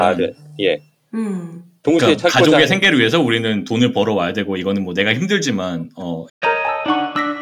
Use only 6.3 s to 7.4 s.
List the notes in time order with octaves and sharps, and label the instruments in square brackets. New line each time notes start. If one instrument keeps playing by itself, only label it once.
[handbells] A#4 A#5 G6 [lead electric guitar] C#5 D#5
[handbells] G#5 A5 E6
[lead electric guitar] D4 F#5 [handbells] D#4 C#6
[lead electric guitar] D4 [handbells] E6 A#6 B6